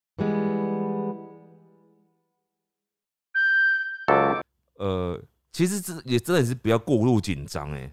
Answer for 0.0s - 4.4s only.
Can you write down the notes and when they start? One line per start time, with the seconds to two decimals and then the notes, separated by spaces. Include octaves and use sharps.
0.19 E3 G3 G#3 B3
3.35 G6
4.08 C#2 F#3 A4 D6